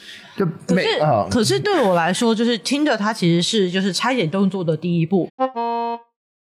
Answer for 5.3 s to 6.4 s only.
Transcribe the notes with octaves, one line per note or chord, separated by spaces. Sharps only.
C4
A#3